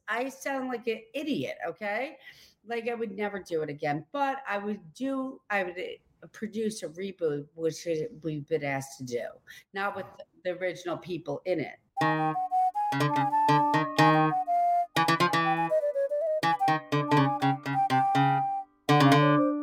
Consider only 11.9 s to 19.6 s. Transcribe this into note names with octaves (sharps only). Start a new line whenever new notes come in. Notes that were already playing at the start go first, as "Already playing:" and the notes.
G5
D#3 G#5
G5
F#5
F#5
G#5
C#3
D3
A5
C#3
G#5
A5
D3
D#3
D#3 G#5
G5
F#5
F5
E3 G#5
E3
F3
E3 G#5
G5
G#5
D#5
D5
C#5
D5
E5
D#5
E3 G#5
G5
D#3
D3
D3 A5
C#3
G#5
C#3 G5
C#3
G5
C3 G5
C#3
D3 F#5
C#3 F5
D3
C#5
C5